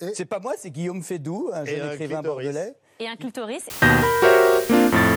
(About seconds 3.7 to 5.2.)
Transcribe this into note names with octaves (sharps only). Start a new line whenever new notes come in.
D#2 B2 G6 A#6
A#4 B5
F#4 G4 A#4 C5 C#5 E5
A#3 C4 D4 F4
F2 A2 A6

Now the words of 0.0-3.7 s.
C'est pas moi, c'est Guillaume Fédou, un Et jeune un écrivain clitoris. bordelais. et un clitoris.